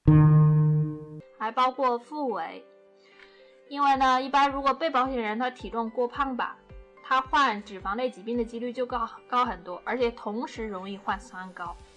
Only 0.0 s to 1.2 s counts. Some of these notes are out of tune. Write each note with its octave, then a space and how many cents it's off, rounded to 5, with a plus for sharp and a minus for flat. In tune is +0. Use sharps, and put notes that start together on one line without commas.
D#3 -35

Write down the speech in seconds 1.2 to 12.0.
还包括腹围。因为呢，一般如果被保险人他体重过胖吧，他患脂肪类疾病的几率就高高很多，而且同时容易患三高，